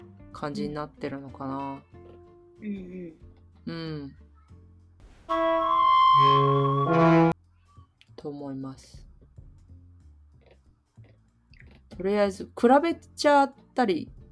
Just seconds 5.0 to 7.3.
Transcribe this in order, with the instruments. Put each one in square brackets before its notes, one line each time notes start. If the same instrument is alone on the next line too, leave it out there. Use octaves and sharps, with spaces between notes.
[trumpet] E4 [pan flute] C#6
[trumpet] C6
[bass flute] C#3
[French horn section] E3 [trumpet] F4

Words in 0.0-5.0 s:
感じになってるのかな。うんうん。うん。